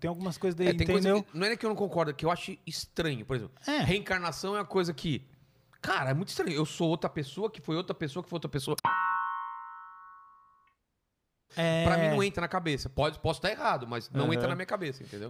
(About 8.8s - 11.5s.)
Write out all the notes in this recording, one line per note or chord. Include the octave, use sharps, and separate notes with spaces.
A#5 C6 C#6 E6 F#6